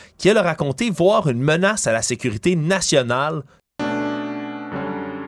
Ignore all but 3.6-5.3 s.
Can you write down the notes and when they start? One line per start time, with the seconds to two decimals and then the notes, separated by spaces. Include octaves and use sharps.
3.79 B2 A3 C#4 D4
4.71 F#2 D3 G3 C#4